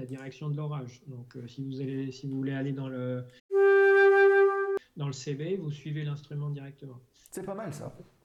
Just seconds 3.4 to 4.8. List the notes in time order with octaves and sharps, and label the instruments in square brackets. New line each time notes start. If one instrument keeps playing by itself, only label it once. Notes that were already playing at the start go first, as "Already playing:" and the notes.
[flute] G4